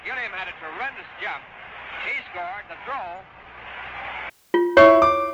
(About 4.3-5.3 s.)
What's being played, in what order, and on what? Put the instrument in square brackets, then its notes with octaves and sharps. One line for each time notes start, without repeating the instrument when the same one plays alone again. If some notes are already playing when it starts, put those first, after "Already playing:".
[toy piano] F4
[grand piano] E4 C#6 C7 [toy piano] C#5
[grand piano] D6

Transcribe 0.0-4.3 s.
Gilliam had a tremendous jump. He scored. The throw